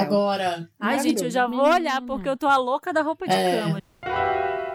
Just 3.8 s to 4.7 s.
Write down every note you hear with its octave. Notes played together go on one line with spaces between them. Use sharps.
F#4 G4 B4 E5 F5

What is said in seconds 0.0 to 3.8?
Agora, Ai, gente, eu já vou olhar, porque eu tô a louca da roupa de É, cama.